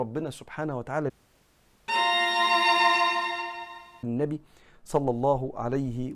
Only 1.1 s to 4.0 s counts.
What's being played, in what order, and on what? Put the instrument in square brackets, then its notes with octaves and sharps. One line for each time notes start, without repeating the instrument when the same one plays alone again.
[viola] F4 A#5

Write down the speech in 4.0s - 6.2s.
للنبي صلى الله عليه